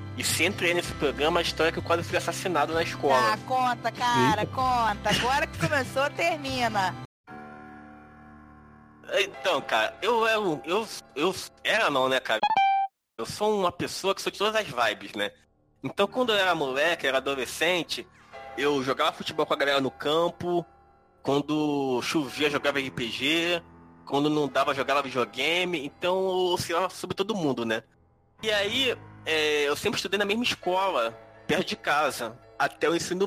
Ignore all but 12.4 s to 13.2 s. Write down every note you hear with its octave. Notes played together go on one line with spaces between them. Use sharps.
G#5
A5
G5